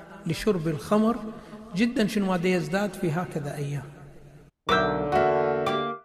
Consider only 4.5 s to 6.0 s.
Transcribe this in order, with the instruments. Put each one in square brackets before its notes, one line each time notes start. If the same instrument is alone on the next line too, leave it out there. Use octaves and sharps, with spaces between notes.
[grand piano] B1 G6 [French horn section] D3 [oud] F#3 A#4 E5 [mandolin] D6 E6
[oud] E2 A#3 [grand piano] F#4 E5
[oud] A#3 F4 G4 [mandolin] D6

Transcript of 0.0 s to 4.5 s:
لشرب الخمر جدا شنو ماذا يزداد في هكذا أيام.